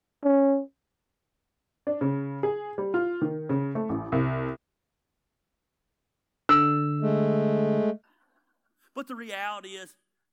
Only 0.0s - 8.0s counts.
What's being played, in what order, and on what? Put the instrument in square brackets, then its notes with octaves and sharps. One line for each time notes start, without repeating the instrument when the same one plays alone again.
[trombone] C#4
[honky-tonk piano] D4
C#3
G#4
G3
F4
D#3
C#3
A3
A1
C2
[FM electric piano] D3 [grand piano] E6
[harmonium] G#3 A3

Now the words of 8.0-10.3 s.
But the reality is,